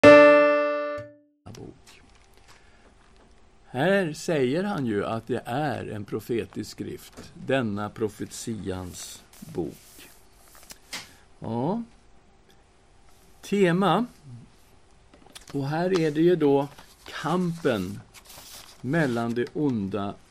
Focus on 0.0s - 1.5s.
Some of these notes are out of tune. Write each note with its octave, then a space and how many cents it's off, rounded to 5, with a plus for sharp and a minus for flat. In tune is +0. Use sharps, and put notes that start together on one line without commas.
D4 +0 A4 +25